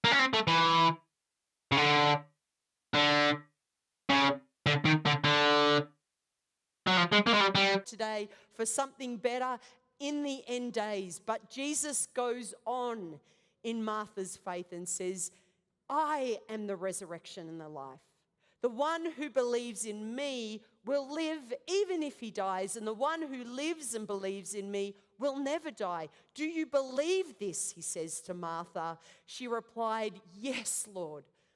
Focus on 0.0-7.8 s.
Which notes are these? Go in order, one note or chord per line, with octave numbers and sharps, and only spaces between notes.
A#3
C#4
C4
A3
E3
C#3
D3
D3
C#3
D3
D#3
D3
D3
F#3
F3
G#3
A#3
G#3
G3
G3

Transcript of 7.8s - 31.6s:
today for something better in the end days. But Jesus goes on in Martha's faith and says, I am the resurrection and the life. The one who believes in me will live even if he dies, and the one who lives and believes in me will never die. Do you believe this? He says to Martha. She replied, Yes, Lord.